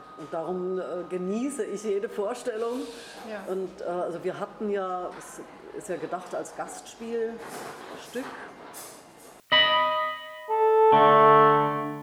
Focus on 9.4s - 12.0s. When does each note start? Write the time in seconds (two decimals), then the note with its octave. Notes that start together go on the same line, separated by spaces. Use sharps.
9.52 D#5 B5
10.49 A4
10.92 D3 A3